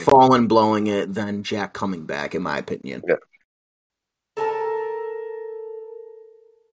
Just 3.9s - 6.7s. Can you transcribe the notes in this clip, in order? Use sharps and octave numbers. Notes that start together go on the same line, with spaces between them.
A4 A#4 G#5 A5